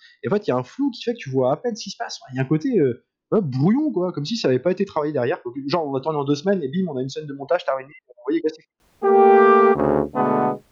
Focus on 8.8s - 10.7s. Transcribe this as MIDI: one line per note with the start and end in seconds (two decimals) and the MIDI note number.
9.02 9.73 57
9.02 9.73 58
9.02 9.73 67
9.74 10.00 38
9.74 10.00 49
10.14 10.51 47
10.14 10.51 50
10.14 10.51 56
10.14 10.51 57
10.14 10.51 59